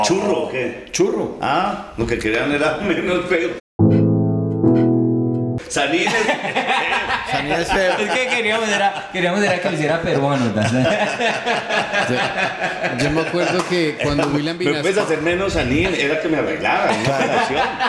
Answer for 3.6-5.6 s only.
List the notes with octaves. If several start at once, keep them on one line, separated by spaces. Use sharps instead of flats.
A2 E3 G#3 C4
B2 G#3 B3 E4 G#4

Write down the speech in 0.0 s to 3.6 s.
¿Churro o qué? Churro. Ah, lo que querían era menos feo.